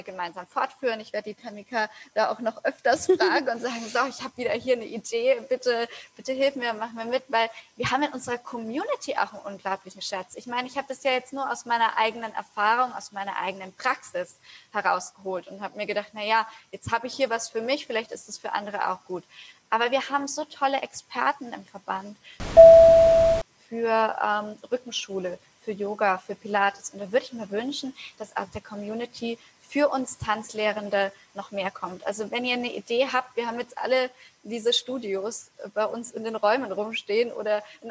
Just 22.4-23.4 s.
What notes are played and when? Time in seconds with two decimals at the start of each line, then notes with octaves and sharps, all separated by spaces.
22.57 E5